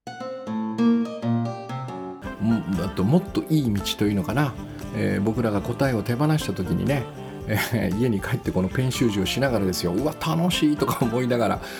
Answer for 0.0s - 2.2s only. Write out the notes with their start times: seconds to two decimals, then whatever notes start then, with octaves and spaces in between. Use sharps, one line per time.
0.07 F#5
0.20 C4
0.47 A2
0.78 A#3
1.05 D#5
1.22 A#2
1.45 G4
1.69 C3
1.88 F#2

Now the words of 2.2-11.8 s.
ももっといい道というのかな、えー、僕らが答えを手放した時にねえー、家に帰ってこのペン習字をしながらですよ。うわ楽しいとか思いながら